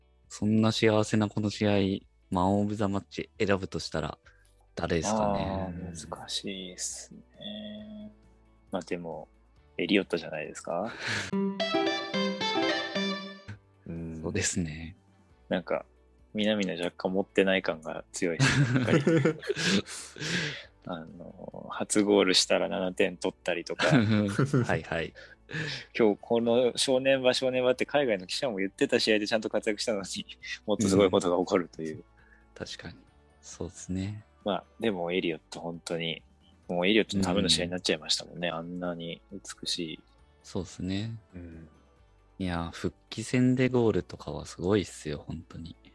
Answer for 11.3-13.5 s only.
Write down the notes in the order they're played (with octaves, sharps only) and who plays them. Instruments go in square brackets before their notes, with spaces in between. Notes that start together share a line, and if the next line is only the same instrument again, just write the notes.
[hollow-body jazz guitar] G3
[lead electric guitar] E5
[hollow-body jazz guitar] E4 G4
[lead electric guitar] D5
[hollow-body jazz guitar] G3 [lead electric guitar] C5
[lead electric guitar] A4
[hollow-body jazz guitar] E4 G4
[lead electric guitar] C5
D5
[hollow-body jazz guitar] G3 [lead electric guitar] D5